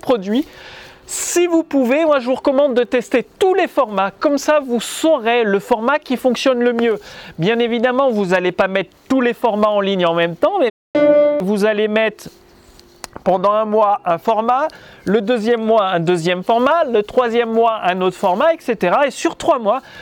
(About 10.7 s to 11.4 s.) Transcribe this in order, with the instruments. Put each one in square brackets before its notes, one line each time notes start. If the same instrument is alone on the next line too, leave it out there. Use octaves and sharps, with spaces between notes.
[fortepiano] D4